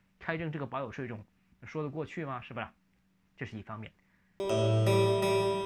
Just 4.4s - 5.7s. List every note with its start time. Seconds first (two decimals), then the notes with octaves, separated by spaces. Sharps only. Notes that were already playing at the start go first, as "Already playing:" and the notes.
Already playing: G3
4.50 A2
4.87 G3
5.23 G3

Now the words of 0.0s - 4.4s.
开征这个保有税种说得过去吗？是吧？这是一方面。